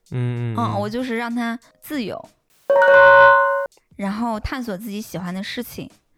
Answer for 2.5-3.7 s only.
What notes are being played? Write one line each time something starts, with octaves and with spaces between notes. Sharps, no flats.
C#5
A#5
F#6
C#5
C6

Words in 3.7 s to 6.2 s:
然后探索自己喜欢的事情。